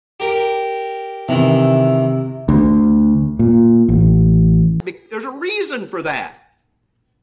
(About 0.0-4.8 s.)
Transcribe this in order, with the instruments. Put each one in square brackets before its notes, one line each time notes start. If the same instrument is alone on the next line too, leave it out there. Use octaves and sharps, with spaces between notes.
[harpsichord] G4 A#4
[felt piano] C3 [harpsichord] D#3 E3
[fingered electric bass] D2
A#2
A1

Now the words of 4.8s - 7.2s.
There's a reason for that,